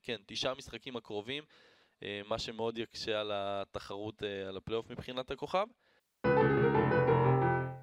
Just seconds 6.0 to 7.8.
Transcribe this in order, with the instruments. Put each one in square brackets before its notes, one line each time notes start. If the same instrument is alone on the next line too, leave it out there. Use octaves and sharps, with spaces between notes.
[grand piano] C#2 B4
A4
C#2
G#4
C#2
A#4
F1 A4
F1 B4
F1 A#4
C3
F2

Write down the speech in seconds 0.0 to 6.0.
כן, תשעה משחקים הקרובים, אה, מה שמאוד יקשה על התחרות, אה, על הפלייאוף מבחינת הכוכב.